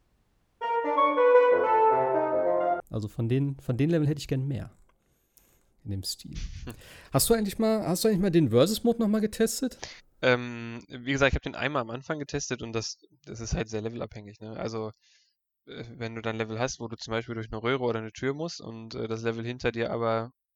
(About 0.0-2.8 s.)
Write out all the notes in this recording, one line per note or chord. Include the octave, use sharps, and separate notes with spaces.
A#4
D4
C#6
B4
B4
F2
A4
C3
D#4
F2
F3
F5